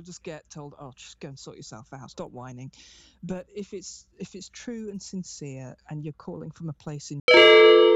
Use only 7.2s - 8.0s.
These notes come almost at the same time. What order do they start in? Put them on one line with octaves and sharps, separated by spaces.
B4 D#5 F4 A4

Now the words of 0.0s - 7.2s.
just get told, "Oh, just go and sort yourself out. Stop whining." But if it's if it's true and sincere, and you're calling from a place in